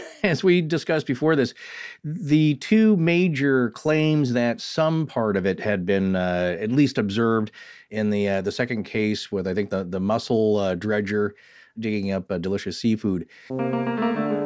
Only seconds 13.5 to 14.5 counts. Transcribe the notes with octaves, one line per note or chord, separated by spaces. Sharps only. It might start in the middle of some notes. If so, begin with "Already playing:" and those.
Already playing: C3
A#3
A#3
A#3
A3
A#3
D3 A3
G#3